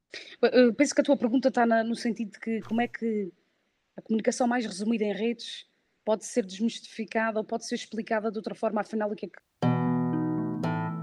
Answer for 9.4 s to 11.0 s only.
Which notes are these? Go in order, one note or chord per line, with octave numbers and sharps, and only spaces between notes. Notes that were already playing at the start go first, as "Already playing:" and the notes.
B2 E3
E3
D#4
A3
A2 E3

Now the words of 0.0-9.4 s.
Eu penso que a tua pergunta está na, no sentido de que como é que a comunicação mais resumida em redes pode ser desmistificada ou pode ser explicada de outra forma, afinal, o que é que,